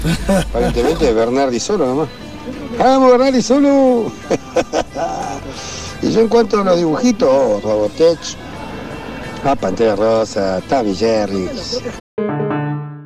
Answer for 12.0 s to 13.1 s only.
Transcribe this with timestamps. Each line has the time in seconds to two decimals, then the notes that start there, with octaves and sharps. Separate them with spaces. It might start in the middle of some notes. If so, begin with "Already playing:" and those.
12.18 G#3
12.29 D3
12.40 G#3
12.50 D3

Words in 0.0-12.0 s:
Aparentemente Bernardi solo nomás. ¡Vamos, Bernardi solo! y yo en cuanto a los dibujitos, oh, Robotech, ah, Pantera Rosa, Tommy Jerry.